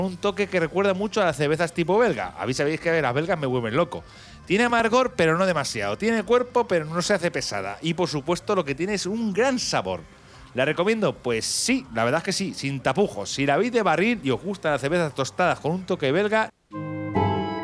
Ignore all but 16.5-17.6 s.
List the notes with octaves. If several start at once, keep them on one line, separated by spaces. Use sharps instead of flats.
G#2 D#3 C5
E4 A4 G#5 B5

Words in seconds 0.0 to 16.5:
un toque que recuerda mucho a las cervezas tipo belga. A mí sabéis que las belgas me vuelven loco. Tiene amargor, pero no demasiado. Tiene cuerpo, pero no se hace pesada. Y por supuesto, lo que tiene es un gran sabor. ¿La recomiendo? Pues sí, la verdad es que sí, sin tapujos. Si la veis de barril y os gustan las cervezas tostadas con un toque belga,